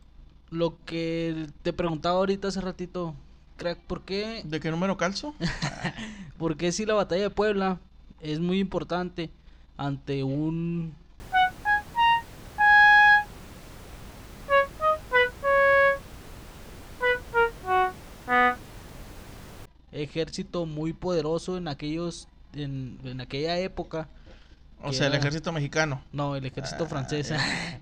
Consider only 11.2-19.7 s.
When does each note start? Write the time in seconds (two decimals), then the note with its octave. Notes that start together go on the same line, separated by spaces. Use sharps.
11.34 F#5
11.66 G#5
11.97 A#5
12.60 G#5
14.50 C#5
14.81 D#5
15.13 B4
15.44 C#5
17.03 B4
17.35 A#4
17.66 F#4
18.29 B3